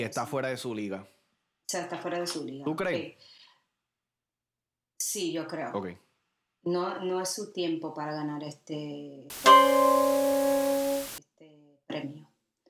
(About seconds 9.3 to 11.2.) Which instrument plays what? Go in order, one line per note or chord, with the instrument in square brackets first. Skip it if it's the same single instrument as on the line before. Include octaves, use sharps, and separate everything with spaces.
[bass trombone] C#4 [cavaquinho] C5 D5 C6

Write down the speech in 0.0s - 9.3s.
está fuera de su liga. O sea, está fuera de su liga. ¿Tú crees? Sí, yo creo. Ok. No, no es su tiempo para ganar este,